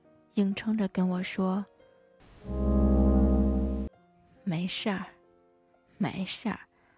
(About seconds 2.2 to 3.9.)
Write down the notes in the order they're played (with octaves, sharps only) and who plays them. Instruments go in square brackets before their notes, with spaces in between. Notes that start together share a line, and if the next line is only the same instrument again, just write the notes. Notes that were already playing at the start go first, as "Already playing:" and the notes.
[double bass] C2 G#3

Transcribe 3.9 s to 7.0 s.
：“没事儿，没事儿，